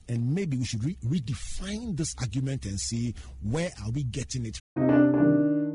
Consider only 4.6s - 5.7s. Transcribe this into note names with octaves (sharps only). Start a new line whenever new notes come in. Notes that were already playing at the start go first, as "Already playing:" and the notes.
C3 D#4
D4
D4
D#3